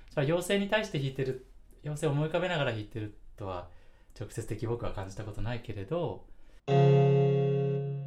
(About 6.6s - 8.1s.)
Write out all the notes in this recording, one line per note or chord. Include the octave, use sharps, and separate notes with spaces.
C#3 F3